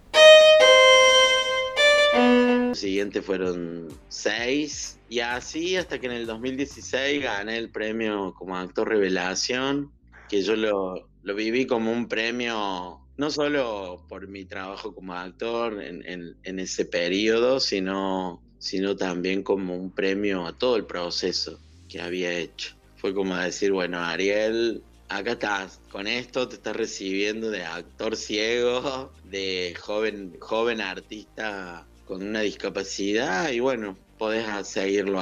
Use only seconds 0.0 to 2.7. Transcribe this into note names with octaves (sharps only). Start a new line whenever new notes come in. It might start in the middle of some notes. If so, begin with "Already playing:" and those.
D#5
C5
D5
B3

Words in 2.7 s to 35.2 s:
siguiente fueron seis y así hasta que en el 2016 gané el premio como actor revelación que yo lo, lo viví como un premio no solo por mi trabajo como actor en, en, en ese periodo sino sino también como un premio a todo el proceso que había hecho. Fue como decir, bueno, Ariel, acá estás, con esto te estás recibiendo de actor ciego, de joven, joven artista con una discapacidad y bueno, podés seguirlo